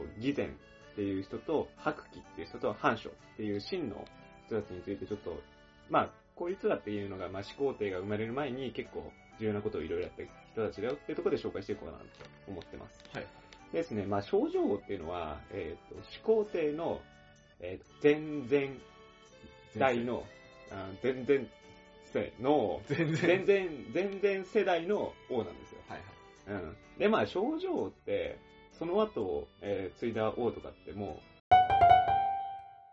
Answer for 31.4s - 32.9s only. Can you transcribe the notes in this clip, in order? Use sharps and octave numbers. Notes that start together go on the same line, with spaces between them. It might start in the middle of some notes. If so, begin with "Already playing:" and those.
F#5
G5
F5
F#5
G5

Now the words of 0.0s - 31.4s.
義前っていう人と、白騎っていう人と、反書っていう真の人たちについてちょっと、まあ、こいつらっていうのが、まあ、始皇帝が生まれる前に結構重要なことをいろいろやった人たちだよっていうところで紹介していこうかなと思ってます。はい。でですね、まあ、少女王っていうのは、えっ、と、始皇帝の、えー、前々代の、あ前々世の、全全然。然、全然世代の王なんですよ。はいはい。うん。で、まあ、少女王って、その後、えー継いだ王とかっても